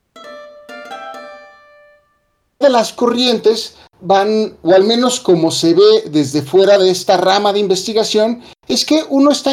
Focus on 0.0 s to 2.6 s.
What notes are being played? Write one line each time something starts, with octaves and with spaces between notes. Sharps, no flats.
E5
D5
D5 F5
F5
E5 G5
D5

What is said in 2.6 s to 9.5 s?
de las corrientes van, o al menos como se ve desde fuera de esta rama de investigación, es que uno está